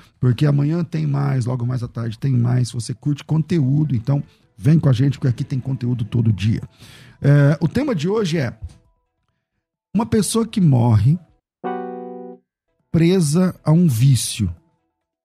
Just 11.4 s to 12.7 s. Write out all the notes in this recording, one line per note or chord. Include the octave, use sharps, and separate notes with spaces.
F#3 B3 F#4 G4 B4 F#5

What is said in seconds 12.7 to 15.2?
presa a um vício,